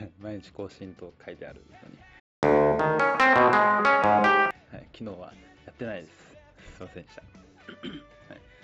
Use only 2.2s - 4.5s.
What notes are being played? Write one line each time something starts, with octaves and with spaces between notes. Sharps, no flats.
D2
D#3
C#4
C4
B2
G#3
C#4
G#2
G4